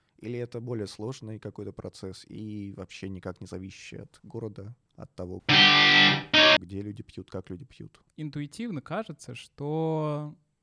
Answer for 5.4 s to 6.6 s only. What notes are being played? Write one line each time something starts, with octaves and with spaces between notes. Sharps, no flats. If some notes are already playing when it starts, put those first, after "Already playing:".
D3 G4
D#4 C#5